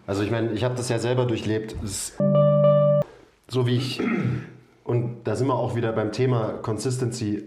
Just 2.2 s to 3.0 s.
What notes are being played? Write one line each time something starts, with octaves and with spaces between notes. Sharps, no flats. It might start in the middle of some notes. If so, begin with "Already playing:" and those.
Already playing: D2 D3 G3 D5
D5
D5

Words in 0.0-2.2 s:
Also ich meine, ich habe das ja selber durchlebt.